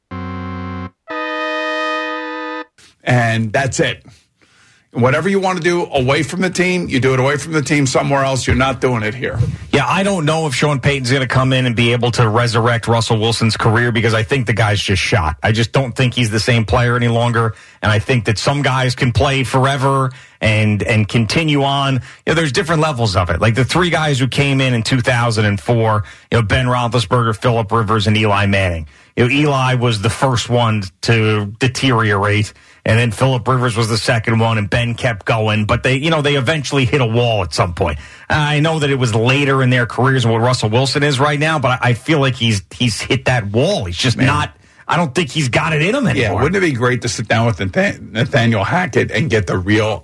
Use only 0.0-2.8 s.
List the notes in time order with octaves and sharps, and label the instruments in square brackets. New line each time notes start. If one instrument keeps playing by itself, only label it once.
[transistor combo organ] F#2 C4
[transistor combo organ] D#4 B4 A5 [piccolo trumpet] D#5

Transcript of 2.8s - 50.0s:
and that's it. Whatever you want to do away from the team, you do it away from the team somewhere else. You're not doing it here. Yeah, I don't know if Sean Payton's going to come in and be able to resurrect Russell Wilson's career because I think the guy's just shot. I just don't think he's the same player any longer. And I think that some guys can play forever and and continue on. You know, there's different levels of it. Like the three guys who came in in 2004, you know, Ben Roethlisberger, Philip Rivers, and Eli Manning. You know, Eli was the first one to deteriorate. And then Philip Rivers was the second one, and Ben kept going. But they, you know, they eventually hit a wall at some point. I know that it was later in their careers what Russell Wilson is right now, but I feel like he's he's hit that wall. He's just Man. not. I don't think he's got it in him anymore. Yeah, wouldn't it be great to sit down with Nathaniel Hackett and get the real,